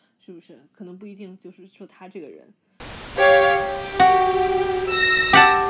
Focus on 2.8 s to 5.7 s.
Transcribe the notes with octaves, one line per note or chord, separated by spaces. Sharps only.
G4 C#5 F5
G4
F#4
E6 A#6
G4 F#5 A5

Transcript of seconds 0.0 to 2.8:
是不是？可能不一定就是说他这个人。